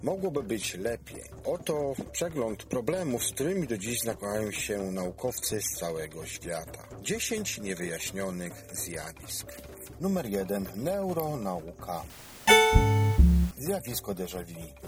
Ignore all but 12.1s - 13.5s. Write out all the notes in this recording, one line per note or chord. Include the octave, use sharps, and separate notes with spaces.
A4 F#5 A5
G#2 C#3
C#2 F3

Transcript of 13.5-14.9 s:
Zjawisko déjà vu.